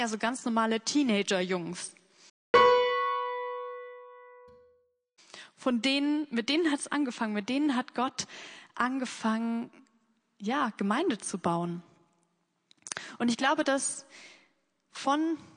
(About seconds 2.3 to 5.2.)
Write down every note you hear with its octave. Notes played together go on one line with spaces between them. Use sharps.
B4 C#6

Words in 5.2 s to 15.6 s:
Von denen, mit denen hat es angefangen, mit denen hat Gott angefangen, ja, Gemeinde zu bauen. Und ich glaube, dass von